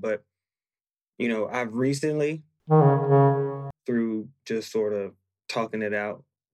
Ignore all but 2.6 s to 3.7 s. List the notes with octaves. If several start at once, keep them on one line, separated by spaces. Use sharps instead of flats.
D#3
C#3
C#3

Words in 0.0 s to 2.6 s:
But you know, I've recently,